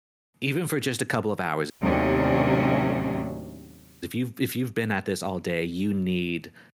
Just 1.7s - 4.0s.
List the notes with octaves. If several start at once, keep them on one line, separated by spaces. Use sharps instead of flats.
D#2 A2 C3 F#3 C#4 D4